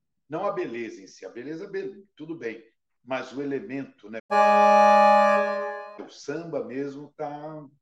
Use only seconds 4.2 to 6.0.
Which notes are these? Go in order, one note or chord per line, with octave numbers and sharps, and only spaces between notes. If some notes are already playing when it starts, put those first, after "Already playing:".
G#3 D5 G#5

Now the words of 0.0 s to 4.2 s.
não a beleza em si. A beleza, tudo bem. Mas o elemento, né?